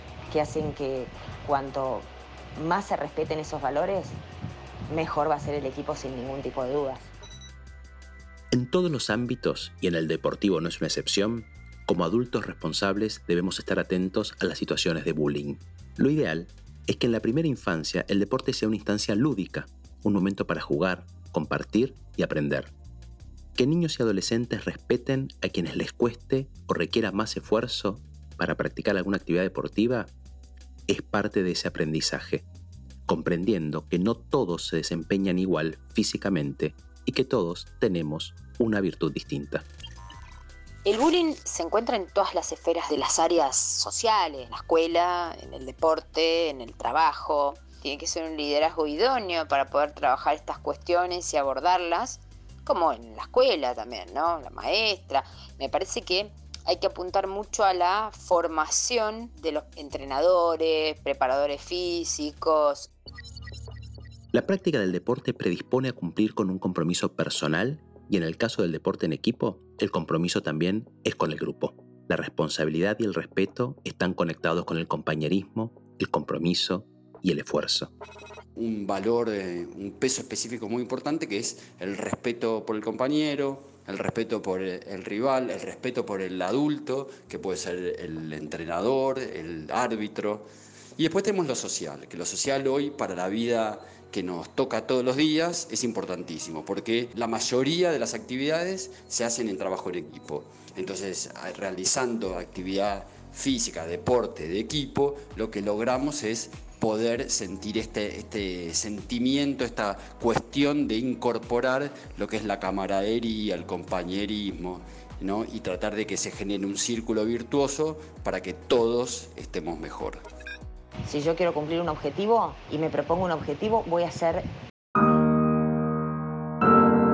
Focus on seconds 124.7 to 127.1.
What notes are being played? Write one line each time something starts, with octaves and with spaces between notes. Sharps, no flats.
D#2 D#3 G3 A#3 D#6
G1 F2 D3 G3 A#3 E6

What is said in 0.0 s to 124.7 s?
que hacen que cuanto más se respeten esos valores, mejor va a ser el equipo sin ningún tipo de dudas. En todos los ámbitos, y en el deportivo no es una excepción, como adultos responsables debemos estar atentos a las situaciones de bullying. Lo ideal es que en la primera infancia el deporte sea una instancia lúdica, un momento para jugar, compartir y aprender. Que niños y adolescentes respeten a quienes les cueste o requiera más esfuerzo para practicar alguna actividad deportiva es parte de ese aprendizaje, comprendiendo que no todos se desempeñan igual físicamente y que todos tenemos una virtud distinta. El bullying se encuentra en todas las esferas de las áreas sociales, en la escuela, en el deporte, en el trabajo. Tiene que ser un liderazgo idóneo para poder trabajar estas cuestiones y abordarlas, como en la escuela también, ¿no? La maestra. Me parece que hay que apuntar mucho a la formación de los entrenadores, preparadores físicos. La práctica del deporte predispone a cumplir con un compromiso personal y en el caso del deporte en equipo, el compromiso también es con el grupo. La responsabilidad y el respeto están conectados con el compañerismo, el compromiso y el esfuerzo. Un valor, eh, un peso específico muy importante que es el respeto por el compañero, el respeto por el rival, el respeto por el adulto, que puede ser el entrenador, el árbitro. Y después tenemos lo social, que lo social hoy para la vida que nos toca todos los días es importantísimo, porque la mayoría de las actividades se hacen en trabajo en equipo. Entonces, realizando actividad física, deporte, de equipo, lo que logramos es poder sentir este, este sentimiento, esta cuestión de incorporar lo que es la camaradería, el compañerismo, ¿no? y tratar de que se genere un círculo virtuoso para que todos estemos mejor. Si yo quiero cumplir un objetivo y me propongo un objetivo, voy a hacer